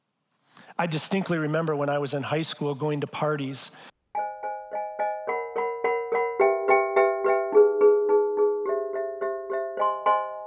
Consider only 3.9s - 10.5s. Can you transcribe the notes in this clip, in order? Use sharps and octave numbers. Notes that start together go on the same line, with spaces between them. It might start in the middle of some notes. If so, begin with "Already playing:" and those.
C5 D#5 G#5
C5 D#5 G#5
C5 D#5 G#5
C5 D#5 G#5
A#4 C#5 F#5 B5
A#4 C#5 F#5 B5
A#4 C#5 F#5 B5
A#4 C#5 F#5 B5
G4 B4 E5 G5
G4 B4 E5 G5
G4 B4 E5 G5
G4 B4 E5 G5
D#4 G#4 B4
D#4 G#4 B4
D#4 G#4 B4
D#4 G#4 B4
G4 C5 E5
G4 C5 E5
G4 C5 E5
G4 C5 E5
C5 D#5 G#5 C6
C5 D#5 G#5 C6